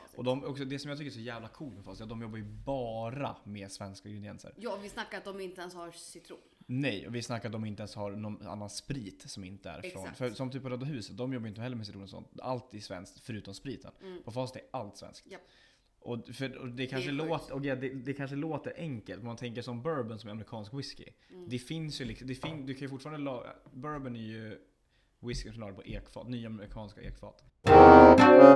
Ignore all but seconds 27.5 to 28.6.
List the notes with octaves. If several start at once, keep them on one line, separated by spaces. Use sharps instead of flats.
E2 C3 D#3
C4 D4 F#4
C#3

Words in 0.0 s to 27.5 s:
Och de, också, det som jag tycker är så jävla coolt med Facit, de jobbar ju bara med svenska ingredienser. Ja, vi snackar att de inte ens har citron. Nej, och vi snackar att de inte ens har någon annan sprit som inte är från... Exakt. För som typ på Röda huset, de jobbar inte heller med citron och sånt. Allt är svenskt förutom spriten. Mm. På Facit är allt svenskt. Japp. Och, för, och det kanske sjukt. låter, och ja, det, det kanske låter enkelt, men man tänker som bourbon som är amerikansk whisky. Mm. Det finns ju liksom, det fin, du kan ju fortfarande la, Bourbon är ju whisky som lagar på ekfat, nya amerikanska ekfat.